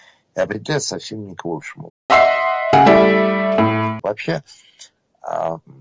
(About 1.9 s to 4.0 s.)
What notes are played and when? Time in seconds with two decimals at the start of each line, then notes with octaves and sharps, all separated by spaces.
2.10 D#5 E5 F#5 C6 E6 C7
2.73 C#3 G#4 F#5
2.86 G3 A3 E4 D5 E5
3.58 A2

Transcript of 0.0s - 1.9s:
И определять совсем не к лучшему.